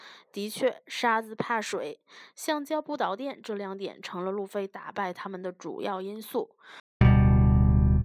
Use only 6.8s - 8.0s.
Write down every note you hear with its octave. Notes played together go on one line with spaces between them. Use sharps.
D1 B2 G3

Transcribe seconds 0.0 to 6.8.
的确，沙子怕水，橡胶不导电，这两点成了路飞打败他们的主要因素。